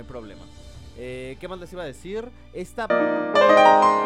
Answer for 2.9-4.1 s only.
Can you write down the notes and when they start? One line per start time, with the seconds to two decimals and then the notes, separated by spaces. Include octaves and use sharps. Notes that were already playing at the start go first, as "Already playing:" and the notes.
Already playing: F3 A#3 D5 D#5
3.00 D#4
3.16 D#4
3.33 G#3 D5
3.41 C5
3.49 D#4 D#5
3.57 G5
3.65 G#3 A#5
3.82 C6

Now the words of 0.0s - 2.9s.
problema. Eh, ¿Qué más les iba a decir? Esta